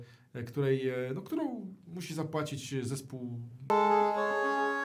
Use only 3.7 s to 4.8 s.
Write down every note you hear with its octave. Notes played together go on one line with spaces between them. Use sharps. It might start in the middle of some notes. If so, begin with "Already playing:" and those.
Already playing: G#3 A4
G#4
C#5
C#4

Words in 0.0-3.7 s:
e, której, e, no, którą musi zapłacić zespół,